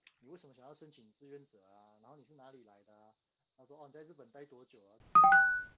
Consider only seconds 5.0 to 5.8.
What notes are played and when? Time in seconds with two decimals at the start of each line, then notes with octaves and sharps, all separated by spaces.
5.15 D#6
5.24 G5
5.32 F#6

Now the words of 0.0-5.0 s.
你为什么想要申请志愿者啊？然后你是哪里来的啊？他说哦，你在日本待多久啊？